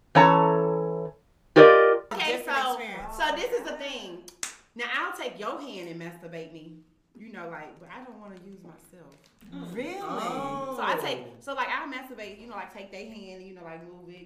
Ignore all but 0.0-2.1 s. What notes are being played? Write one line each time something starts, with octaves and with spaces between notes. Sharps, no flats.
E3 C#4 A4 C#5 A5 A#5
F4 G4 A#4 C5 D5 D#5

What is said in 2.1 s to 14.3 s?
a Okay, different so experience. so this is the thing. Now I'll take your hand and masturbate me. You know, like, but I don't want to use myself. really? So I take, so like I masturbate. You know, like take their hand, and, you know, like move it.